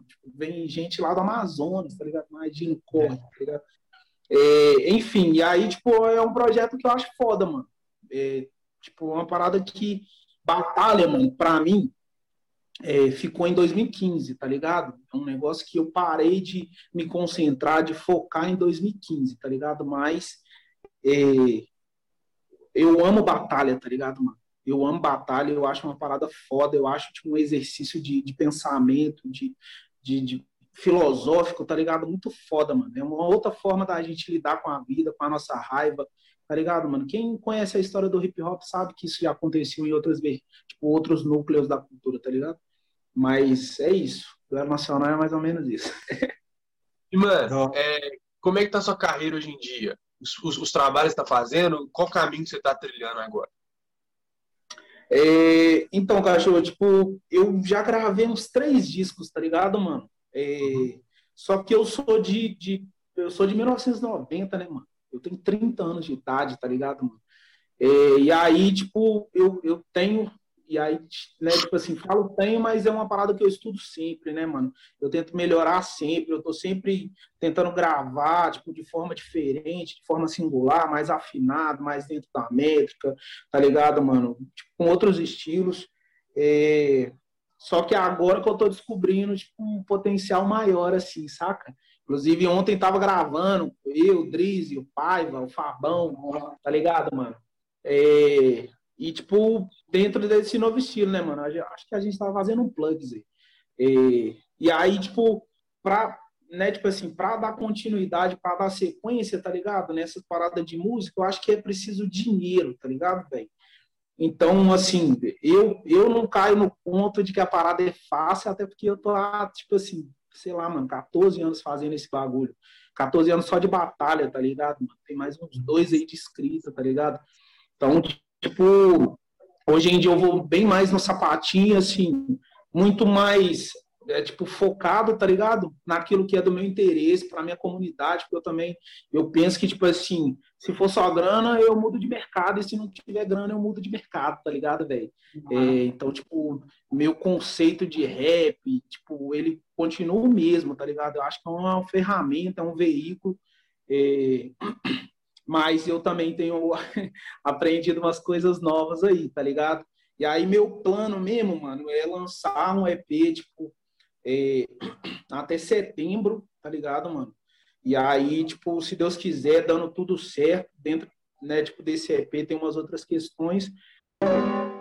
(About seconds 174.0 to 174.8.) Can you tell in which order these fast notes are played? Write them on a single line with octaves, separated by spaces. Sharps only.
G3 C#5 B3 G#3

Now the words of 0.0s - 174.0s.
Tipo, vem gente lá do Amazonas, tá ligado? Imagina, corre, tá ligado? É, enfim, e aí, tipo, é um projeto que eu acho foda, mano. É, tipo, uma parada que batalha, mano, pra mim, é, ficou em 2015, tá ligado? É um negócio que eu parei de me concentrar, de focar em 2015, tá ligado? Mas é, eu amo batalha, tá ligado, mano? Eu amo batalha, eu acho uma parada foda, eu acho tipo, um exercício de, de pensamento, de, de, de, filosófico, tá ligado? Muito foda, mano. É uma outra forma da gente lidar com a vida, com a nossa raiva, tá ligado, mano? Quem conhece a história do hip hop sabe que isso já aconteceu em outras, tipo, outros núcleos da cultura, tá ligado? Mas é isso. O Nacional é mais ou menos isso. e, mano, é, como é que tá a sua carreira hoje em dia? Os, os, os trabalhos que tá fazendo, qual caminho você tá trilhando agora? É, então, cachorro, tipo, eu já gravei uns três discos, tá ligado, mano? É, só que eu sou de, de, eu sou de 1990, né, mano? Eu tenho 30 anos de idade, tá ligado, mano? É, e aí, tipo, eu, eu tenho e aí, né, tipo assim, falo tenho, mas é uma parada que eu estudo sempre, né, mano? Eu tento melhorar sempre, eu tô sempre tentando gravar, tipo, de forma diferente, de forma singular, mais afinado, mais dentro da métrica, tá ligado, mano? Tipo, com outros estilos. É... Só que agora que eu tô descobrindo, tipo, um potencial maior, assim, saca? Inclusive, ontem tava gravando, eu, o Drizzy, o Paiva, o Fabão, tá ligado, mano? É, e, tipo, dentro desse novo estilo, né, mano? Acho que a gente tava fazendo um plug. E, e aí, tipo, pra, né, tipo assim, pra dar continuidade, pra dar sequência, tá ligado? Nessas paradas de música, eu acho que é preciso dinheiro, tá ligado, velho? Então, assim, eu, eu não caio no ponto de que a parada é fácil, até porque eu tô lá, tipo assim, sei lá, mano, 14 anos fazendo esse bagulho. 14 anos só de batalha, tá ligado? Tem mais uns dois aí de escrita, tá ligado? Então, Tipo, hoje em dia eu vou bem mais no sapatinho, assim, muito mais, é, tipo, focado, tá ligado? Naquilo que é do meu interesse, para minha comunidade, porque eu também, eu penso que, tipo assim, se for só grana, eu mudo de mercado, e se não tiver grana, eu mudo de mercado, tá ligado, velho? Uhum. É, então, tipo, meu conceito de rap, tipo, ele continua o mesmo, tá ligado? Eu acho que é uma ferramenta, é um veículo, é, mas eu também tenho aprendido umas coisas novas aí, tá ligado? E aí meu plano mesmo, mano, é lançar um EP, tipo, é, até setembro, tá ligado, mano? E aí, tipo, se Deus quiser, dando tudo certo, dentro, né, tipo, desse EP tem umas outras questões,